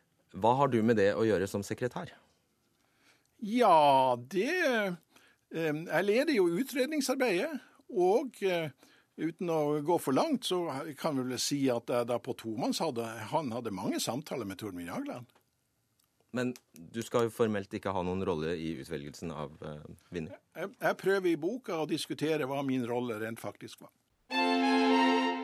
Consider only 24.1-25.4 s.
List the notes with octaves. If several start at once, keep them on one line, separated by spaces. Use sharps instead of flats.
C4 F4 A4 A5
G#5
A#5